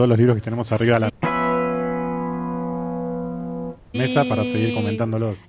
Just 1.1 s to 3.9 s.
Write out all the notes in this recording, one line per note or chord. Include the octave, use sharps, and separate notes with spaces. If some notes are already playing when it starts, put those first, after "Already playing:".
F3 B3 C#4 B4 E5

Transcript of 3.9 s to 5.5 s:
mesa para seguir comentándolos.